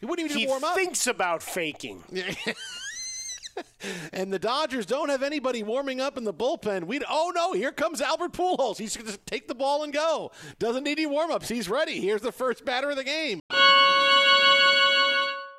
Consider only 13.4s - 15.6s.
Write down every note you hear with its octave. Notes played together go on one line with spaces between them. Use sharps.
C#5 F#6